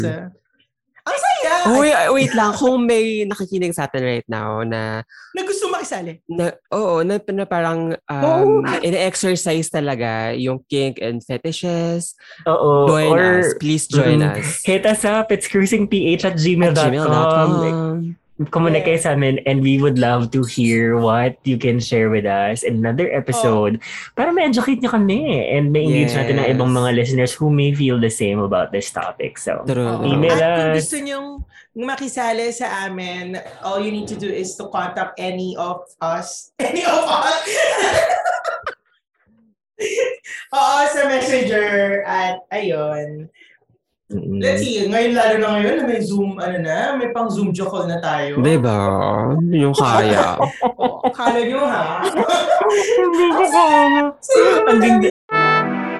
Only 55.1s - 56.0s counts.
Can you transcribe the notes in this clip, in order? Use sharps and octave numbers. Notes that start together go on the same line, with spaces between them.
D#3 G3 B3 E4 A4